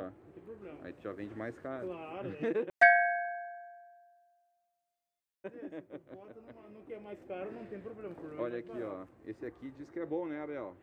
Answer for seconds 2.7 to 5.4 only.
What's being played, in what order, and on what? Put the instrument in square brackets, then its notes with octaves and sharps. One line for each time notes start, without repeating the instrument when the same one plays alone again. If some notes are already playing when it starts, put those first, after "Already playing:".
[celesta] F5 G6 G#6 C#7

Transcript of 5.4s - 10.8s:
se tu bota numa- no que é mais caro, não tem problema. Problema Olha é aqui, mais ó. barato. Esse aqui diz que é bom, né, Abel?